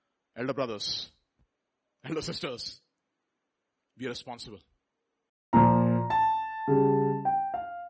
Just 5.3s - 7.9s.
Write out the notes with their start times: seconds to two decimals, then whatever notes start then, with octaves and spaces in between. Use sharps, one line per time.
5.53 A#2 F3 A#5
6.10 A5
6.68 C#3 G3
7.25 G5
7.54 F5